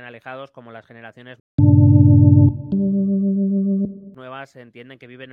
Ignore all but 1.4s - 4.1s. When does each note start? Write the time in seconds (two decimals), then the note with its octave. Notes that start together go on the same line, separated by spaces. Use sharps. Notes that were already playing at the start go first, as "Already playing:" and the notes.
1.58 G2 A#2 C#3 D4
2.72 G3